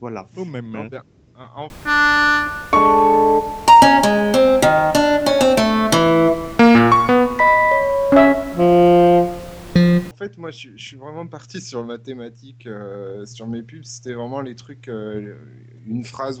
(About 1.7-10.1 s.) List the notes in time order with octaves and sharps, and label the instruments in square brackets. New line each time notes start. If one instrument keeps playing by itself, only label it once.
[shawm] D4
[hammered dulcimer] D3 G#3 [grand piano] C#6
[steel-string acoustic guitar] A#5
C#4
G#3
C4
D#3
D4
C#4
C4
A3
E3
[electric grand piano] A#3
A#2
C#6
B3
[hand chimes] D#5 B5 B6
C#5
[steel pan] C#4 E5
[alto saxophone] F3
[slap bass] F3